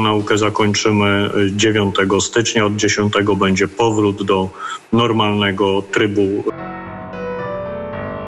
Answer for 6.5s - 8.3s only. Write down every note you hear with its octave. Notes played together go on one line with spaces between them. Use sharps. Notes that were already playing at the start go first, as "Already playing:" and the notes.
Already playing: F#1 E4
F#3 F#4
G1
F#3 B4
E1 D5
A3
G1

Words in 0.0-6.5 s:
naukę zakończymy 9 e, stycznia. Od 10 będzie powrót do normalnego trybu